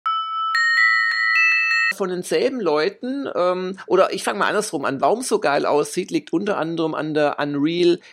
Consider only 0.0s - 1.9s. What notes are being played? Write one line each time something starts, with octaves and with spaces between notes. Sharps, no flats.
E6
A#6
B6
A#6
E7
A#6
A#6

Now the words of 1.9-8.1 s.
von denselben Leuten, ähm, oder ich fange mal andersrum an. Warum so geil aussieht, liegt unter anderem an der Unreal